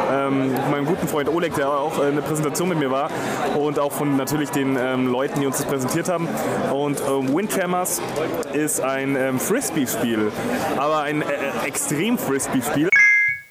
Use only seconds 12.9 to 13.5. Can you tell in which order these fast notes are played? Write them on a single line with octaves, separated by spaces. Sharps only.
C#7 G#6 C7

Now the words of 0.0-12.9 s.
Ähm, meinem guten Freund Oleg, der auch äh, eine Präsentation mit mir war, war und auch von natürlich den ähm, Leuten, die uns das präsentiert haben. Und ähm, Windjammers ist ein ähm, Frisbee-Spiel, aber ein äh, extrem Frisbee-Spiel.